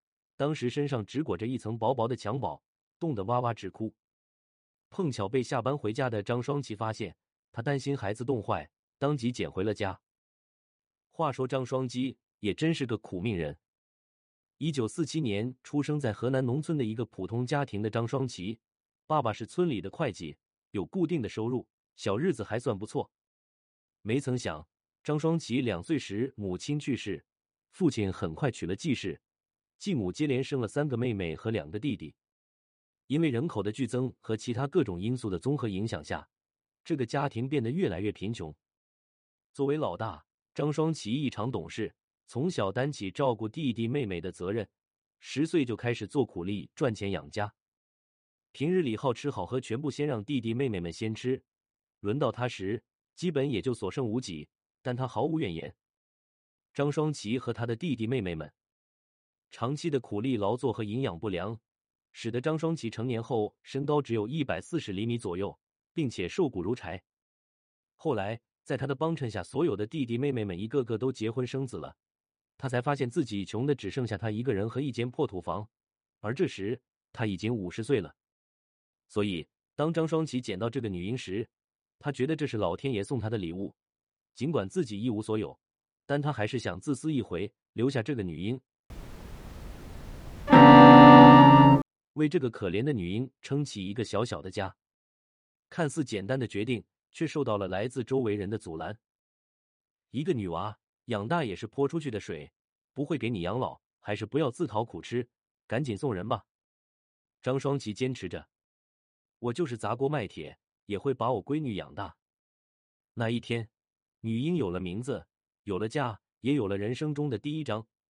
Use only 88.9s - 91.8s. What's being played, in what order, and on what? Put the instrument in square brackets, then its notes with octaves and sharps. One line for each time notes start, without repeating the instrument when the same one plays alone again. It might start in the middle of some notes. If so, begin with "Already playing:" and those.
[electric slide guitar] C#3 E3 C4 [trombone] B3 [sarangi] D4 [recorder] A#5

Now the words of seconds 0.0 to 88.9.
当时身上只裹着一层薄薄的襁褓。冻得哇哇直哭，碰巧被下班回家的张双琪发现，他担心孩子冻坏，当即捡回了家。话说张双基也真是个苦命人。一九四七年出生在河南农村的一个普通家庭的张双琪，爸爸是村里的会计，有固定的收入，小日子还算不错。没曾想，张双琪两岁时母亲去世，父亲很快娶了继室，继母接连生了三个妹妹和两个弟弟。因为人口的剧增和其他各种因素的综合影响下，这个家庭变得越来越贫穷。作为老大，张双奇异常懂事，从小担起照顾弟弟妹妹的责任，十岁就开始做苦力赚钱养家。平日里好吃好喝全部先让弟弟妹妹们先吃，轮到他时，基本也就所剩无几，但他毫无怨言。张双奇和他的弟弟妹妹们长期的苦力劳作和营养不良。使得张双奇成年后身高只有一百四十厘米左右，并且瘦骨如柴。后来在他的帮衬下，所有的弟弟妹妹们一个个都结婚生子了，他才发现自己穷的只剩下他一个人和一间破土房。而这时他已经五十岁了，所以当张双奇捡到这个女婴时，他觉得这是老天爷送他的礼物。尽管自己一无所有，但他还是想自私一回，留下这个女婴，